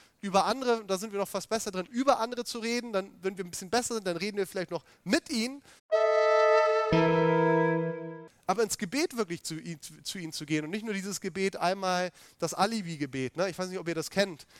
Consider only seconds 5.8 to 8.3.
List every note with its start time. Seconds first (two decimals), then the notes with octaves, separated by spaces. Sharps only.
5.92 A4 D#5 E5
6.92 E3 E4 A#4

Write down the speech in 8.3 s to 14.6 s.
aber ins Gebet wirklich zu, ihnen zu gehen und nicht nur dieses Gebet einmal das Alibi-Gebet. Ne? Ich weiß nicht, ob ihr das kennt.